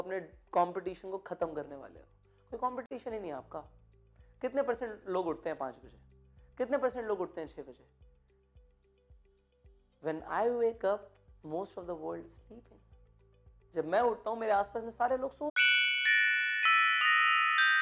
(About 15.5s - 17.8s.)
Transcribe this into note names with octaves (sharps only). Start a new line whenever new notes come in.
F#6 C#7 D7 E7 F#7
A6 A#6 D7
E6 B6 D#7
D#6 A#6
G6